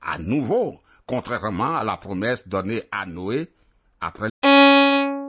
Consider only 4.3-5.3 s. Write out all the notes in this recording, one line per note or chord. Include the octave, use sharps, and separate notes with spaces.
C#4